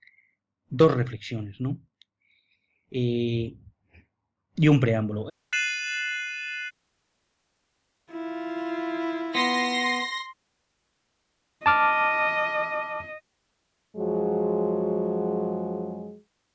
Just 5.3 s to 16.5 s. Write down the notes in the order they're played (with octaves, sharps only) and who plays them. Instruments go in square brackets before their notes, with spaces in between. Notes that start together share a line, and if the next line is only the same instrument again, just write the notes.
[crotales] F#6 A6 C7 D#7 E7 F#7
[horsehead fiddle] E4 F4
[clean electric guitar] B3 [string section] C6 A#6
[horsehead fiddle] D#5 [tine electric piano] A5 D6 F6
[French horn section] F#2 F3 F#3 G#3 F#4 G#4